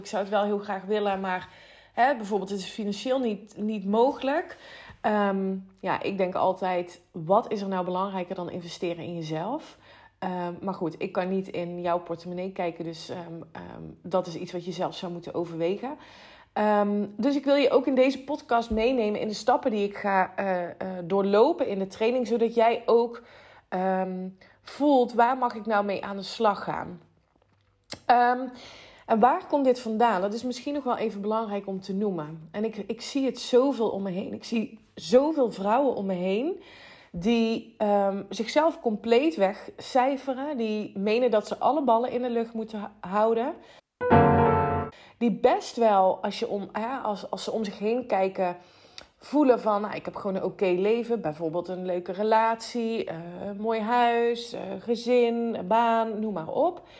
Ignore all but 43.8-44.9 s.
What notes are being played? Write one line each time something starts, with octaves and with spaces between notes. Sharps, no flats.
B4
F#1 F2 D3 F#3 A#3 A#4
A#4
A4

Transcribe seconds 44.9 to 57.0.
Die best wel, als, je om, als, als ze om zich heen kijken, voelen van, nou, ik heb gewoon een oké leven. Bijvoorbeeld een leuke relatie, een mooi huis, uh, gezin, baan, noem maar op.